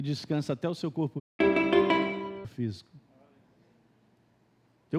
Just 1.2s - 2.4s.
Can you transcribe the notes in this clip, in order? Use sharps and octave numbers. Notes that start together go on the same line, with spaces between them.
G3 E4
E4
G3 F4
E4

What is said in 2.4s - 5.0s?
físico. Teu